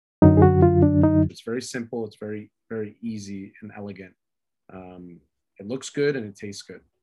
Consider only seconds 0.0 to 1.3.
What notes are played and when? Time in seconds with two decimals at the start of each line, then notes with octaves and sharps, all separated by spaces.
0.22 F#2 D3 F#3 D#4
0.37 G#4
0.42 F#4
0.62 F4
0.82 D4
1.03 D#4